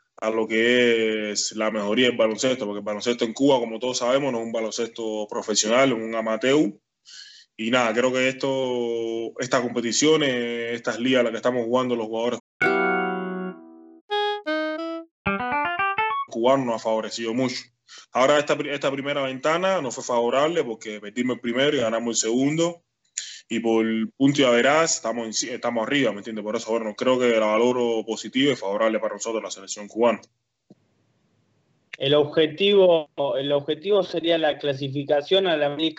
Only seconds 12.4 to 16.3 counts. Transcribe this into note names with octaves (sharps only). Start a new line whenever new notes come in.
F#3 B3 E4 G4 F5 F#5
G#4
D#4
E4
G3
B3
D4
F4
G4
A4
C#6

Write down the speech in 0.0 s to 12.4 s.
a lo que es la mejoría del baloncesto, porque el baloncesto en Cuba, como todos sabemos, no es un baloncesto profesional, es un amateur. Y nada, creo que esto, estas competiciones, estas ligas, las que estamos jugando los jugadores